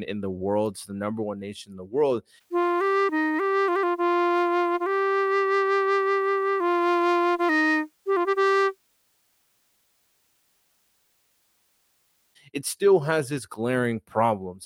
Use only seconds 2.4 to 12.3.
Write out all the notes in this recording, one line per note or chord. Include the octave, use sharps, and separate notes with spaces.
F4
G4
D#4
G4
F4
G4
F4
F4
F4
G4
F4
F4
D#4
G4
F4
G4
G4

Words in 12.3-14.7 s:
it still has its glaring problems.